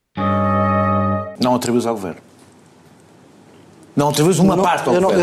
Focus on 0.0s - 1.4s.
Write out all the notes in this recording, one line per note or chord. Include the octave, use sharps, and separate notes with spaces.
G2 C#4 A4 D#5